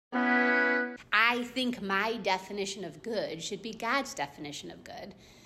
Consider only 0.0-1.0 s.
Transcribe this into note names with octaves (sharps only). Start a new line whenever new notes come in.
B3 C#4 E4 B4 F#5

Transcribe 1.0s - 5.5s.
I think my definition of good should be God's definition of good.